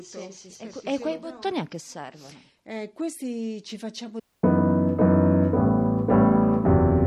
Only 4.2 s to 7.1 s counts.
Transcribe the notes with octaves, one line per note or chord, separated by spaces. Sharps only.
F#2 E3 B3 D#4
F#2 E3 B3 D#4
A1 A2 G3 B3
A1 A2 G3 B3
F#1 E2 C3 F#3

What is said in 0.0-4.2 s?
Sì, sì, sì, ecco, e quei bottoni a che servono? Eh, questi ci facciamo